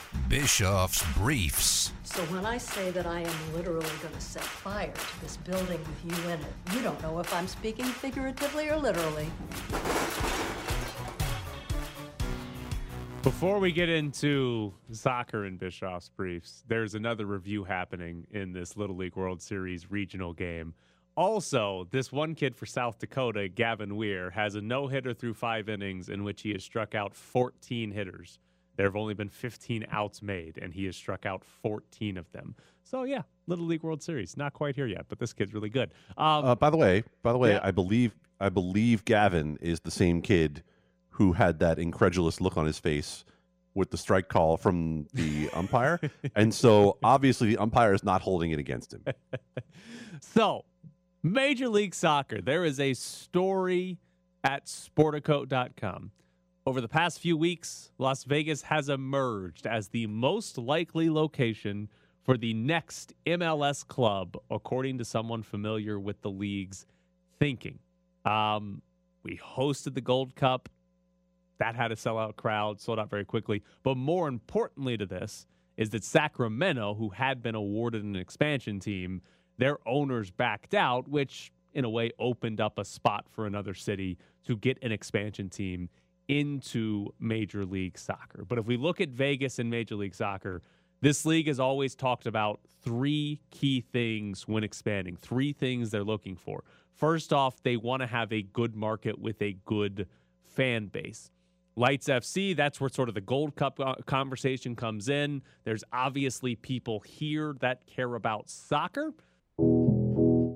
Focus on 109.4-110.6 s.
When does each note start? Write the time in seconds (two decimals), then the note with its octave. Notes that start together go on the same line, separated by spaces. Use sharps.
109.58 E2 B2
109.87 E1
110.16 E2 B2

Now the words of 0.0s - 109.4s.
Bischoff's Briefs. So when I say that I am literally going to set fire to this building with you in it, you don't know if I'm speaking figuratively or literally. Before we get into soccer and Bischoff's briefs, there's another review happening in this Little League World Series regional game. Also, this one kid for South Dakota, Gavin Weir, has a no hitter through five innings in which he has struck out 14 hitters. There have only been 15 outs made, and he has struck out 14 of them. So, yeah, Little League World Series. Not quite here yet, but this kid's really good. Um, Uh, by the way, by the way, Yeah. I believe I believe Gavin is the same kid who had that incredulous look on his face with the strike call from the umpire, and so obviously the umpire is not holding it against him. So, Major League Soccer, there is a story at sportico.com. Over the past few weeks, Las Vegas has emerged as the most likely location for the next MLS club, according to someone familiar with the league's thinking. Um, we hosted the Gold Cup. That had a sellout crowd, sold out very quickly. But more importantly to this is that Sacramento, who had been awarded an expansion team, their owners backed out, which in a way opened up a spot for another city to get an expansion team into Major League Soccer. But if we look at Vegas and Major League Soccer, this league has always talked about three key things when expanding, three things they're looking for. First off, they want to have a good market with a good fan base. Lights FC, that's where sort of the Gold Cup conversation comes in. There's obviously people here that care about soccer.